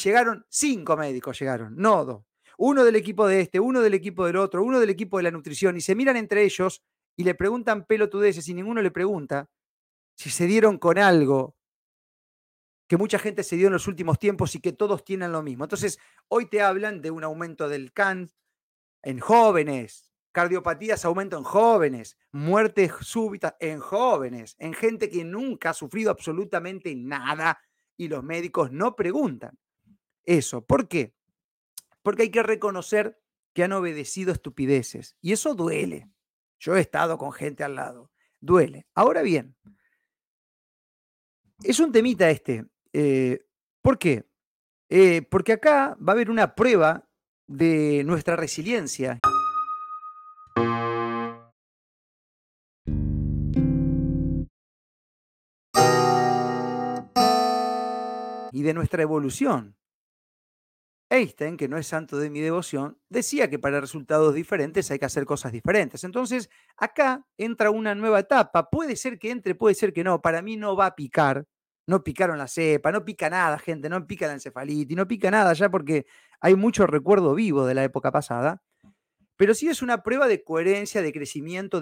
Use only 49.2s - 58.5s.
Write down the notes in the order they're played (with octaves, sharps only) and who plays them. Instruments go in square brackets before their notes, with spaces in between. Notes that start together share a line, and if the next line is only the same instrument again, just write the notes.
[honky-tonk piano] D#6
A#2
[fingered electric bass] G1 D2
D1 D3 E3 C4
[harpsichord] B2 D#3 G4 D#5 D6
A3 B3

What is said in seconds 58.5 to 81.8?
y de nuestra evolución. Einstein, que no es santo de mi devoción, decía que para resultados diferentes hay que hacer cosas diferentes. Entonces, acá entra una nueva etapa. Puede ser que entre, puede ser que no. Para mí no va a picar. No picaron la cepa, no pica nada, gente, no pica la encefalitis, no pica nada ya porque hay mucho recuerdo vivo de la época pasada. Pero sí es una prueba de coherencia, de crecimiento,